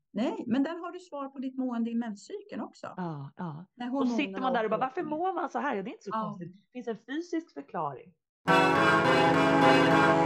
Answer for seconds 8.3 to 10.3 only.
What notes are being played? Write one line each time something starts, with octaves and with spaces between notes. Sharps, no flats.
F#2 C#3 E3 F#3
G#2
B2
G#2
B2
G#2